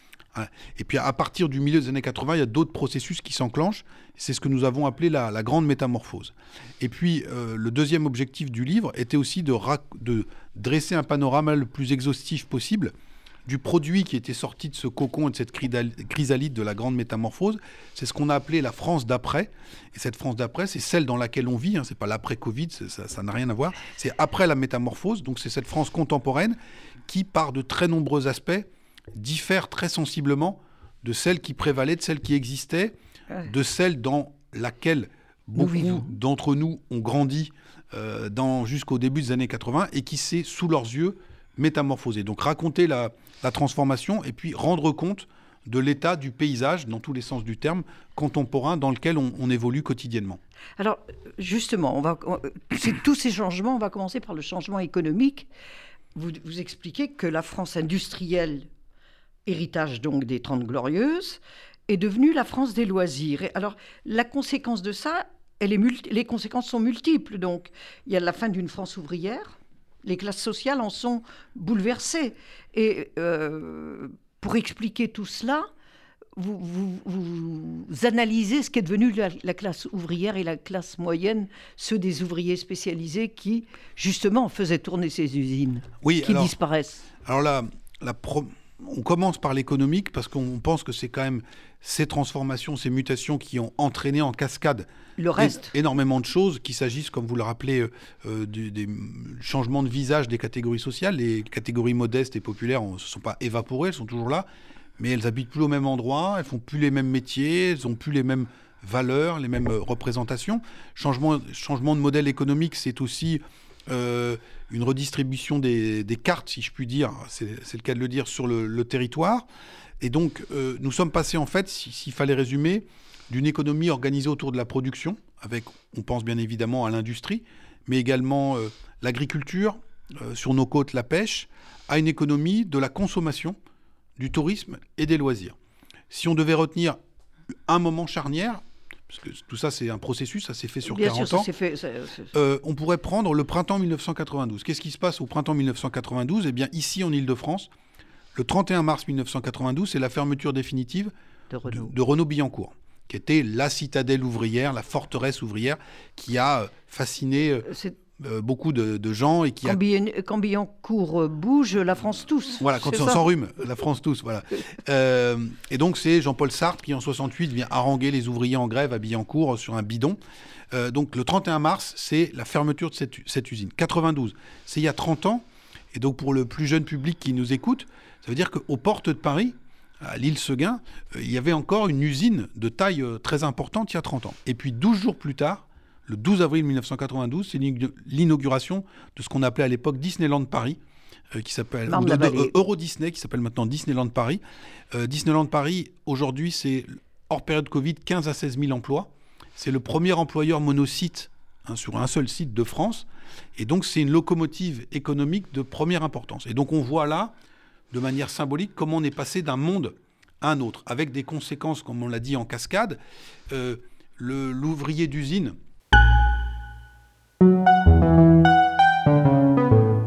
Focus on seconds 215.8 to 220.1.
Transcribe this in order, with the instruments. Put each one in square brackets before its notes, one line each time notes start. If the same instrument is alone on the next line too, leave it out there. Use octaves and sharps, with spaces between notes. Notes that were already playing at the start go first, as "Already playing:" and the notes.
[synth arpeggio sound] A#1 G#5 F#6
[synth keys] F#3
F#5
E2
E3
E3
F#5
G5
D3
C#3
B3
A2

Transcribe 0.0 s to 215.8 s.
hein, et puis à partir du milieu des années 80, il y a d'autres processus qui s'enclenchent. C'est ce que nous avons appelé la, la grande métamorphose. Et puis euh, le deuxième objectif du livre était aussi de dresser un panorama le plus exhaustif possible du produit qui était sorti de ce cocon et de cette chrysalide de la grande métamorphose. C'est ce qu'on a appelé la France d'après. Et cette France d'après, c'est celle dans laquelle on vit. Hein. C'est pas l'après-Covid, ça n'a rien à voir. C'est après la métamorphose. Donc c'est cette France contemporaine qui, par de très nombreux aspects, diffère très sensiblement de celle qui prévalait, de celle qui existait, de celle dans laquelle beaucoup d'entre nous ont grandi euh, jusqu'au début des années 80 et qui s'est, sous leurs yeux, métamorphosé. Donc raconter la, transformation et puis rendre compte de l'état du paysage, dans tous les sens du terme, contemporain dans lequel on, évolue quotidiennement. Alors, justement, on tous ces changements, on va commencer par le changement économique. Vous, expliquez que la France industrielle, héritage donc des Trente Glorieuses, est devenue la France des loisirs. Alors, la conséquence de ça, elle est les conséquences sont multiples. Donc, il y a la fin d'une France ouvrière, les classes sociales en sont bouleversées. Et euh, pour expliquer tout cela, vous, vous, analysez ce qu'est devenu la, classe ouvrière et la classe moyenne, ceux des ouvriers spécialisés qui, justement, faisaient tourner ces usines, oui, qui disparaissent. Alors là, la, on commence par l'économique parce qu'on pense que c'est quand même ces transformations, ces mutations qui ont entraîné en cascade le reste. énormément de choses, qu'il s'agisse, comme vous le rappelez, euh, euh, des changements de visage des catégories sociales. Les catégories modestes et populaires ne se sont pas évaporées, elles sont toujours là, mais elles habitent plus au même endroit, elles font plus les mêmes métiers, elles ont plus les mêmes valeurs, les mêmes euh, représentations. Changement, changement de modèle économique, c'est aussi euh, une redistribution des, cartes, si je puis dire, c'est le cas de le dire, sur le, territoire. Et donc, euh, nous sommes passés, en fait, s'il fallait résumer, d'une économie organisée autour de la production, avec, on pense bien évidemment à l'industrie, mais également euh, l'agriculture, sur nos côtes la pêche, à une économie de la consommation, du tourisme et des loisirs. Si on devait retenir un moment charnière, parce que tout ça c'est un processus, ça s'est fait sur 40 ans. Euh, on pourrait prendre le printemps 1992. Qu'est-ce qui se passe au printemps 1992 Eh bien ici en Ile-de-France, le 31 mars 1992, c'est la fermeture définitive de Renault-Billancourt qui était la citadelle ouvrière, la forteresse ouvrière, qui a euh, fasciné euh, beaucoup de, gens et qui quand, a... quand Billancourt euh, bouge, la France tous. Voilà, quand on s'enrhume, la France tous. Voilà. Euh, et donc c'est Jean-Paul Sartre qui en 68 vient haranguer les ouvriers en grève à Billancourt sur un bidon. donc le 31 mars, c'est la fermeture de cette, cette usine. 92, c'est il y a 30 ans. Et donc pour le plus jeune public qui nous écoute, ça veut dire qu'aux portes de Paris, à l'île Seguin, il y avait encore une usine de taille très importante il y a 30 ans. Et puis 12 jours plus tard, le 12 avril 1992, c'est l'inauguration de ce qu'on appelait à l'époque Disneyland Paris, euh, qui s'appelle euh, Euro Disney, qui s'appelle maintenant Disneyland Paris. Euh, Disneyland Paris, aujourd'hui, c'est hors période Covid, 15 à 16 000 emplois. C'est le premier employeur monosite hein, sur un seul site de France. Et donc, c'est une locomotive économique de première importance. Et donc, on voit là, de manière symbolique, comment on est passé d'un monde à un autre, avec des conséquences, comme on l'a dit, en cascade l'ouvrier d'usine